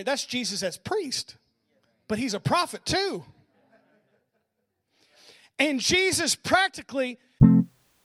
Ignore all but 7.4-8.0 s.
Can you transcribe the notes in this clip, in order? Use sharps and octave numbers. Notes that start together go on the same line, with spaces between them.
C3 F3 A3 C4